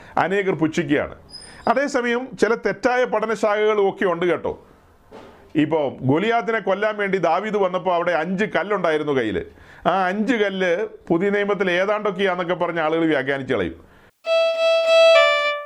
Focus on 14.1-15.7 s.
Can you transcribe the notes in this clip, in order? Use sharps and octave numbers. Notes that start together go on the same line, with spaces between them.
E5
E5
E5
D5